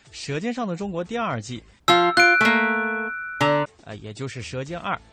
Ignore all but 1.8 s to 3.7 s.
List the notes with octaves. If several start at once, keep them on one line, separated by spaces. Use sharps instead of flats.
F3 F4 E6
F4 F#6 D7
A3 A#3
D3 A#5